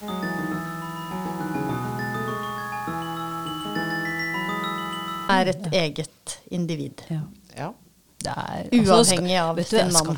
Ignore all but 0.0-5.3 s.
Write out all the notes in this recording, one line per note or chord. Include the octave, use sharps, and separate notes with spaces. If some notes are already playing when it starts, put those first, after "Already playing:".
Already playing: G#3
F#3 D#6
E3 A6
D#3 D#6
E3 E6
E6
B5
B5
F#3 G#5
E3 G#5
D#3 F#6
C#3 G#5
B2 D#6
G#3 D#6
G#3 A6
A3 D#6
G#3 C#6
C#6
G#6
G#5
E3 E6
F#7
E6
E6
D#3 F#7
G#3 F#7
E3 A6
A6
B6
B6
F#3 B5
G#3 D#6
E6
F#7
F#7
E6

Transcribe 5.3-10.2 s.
er et eget individ. Ja. Er, Uavhengig av altså, du, sin mann. Skal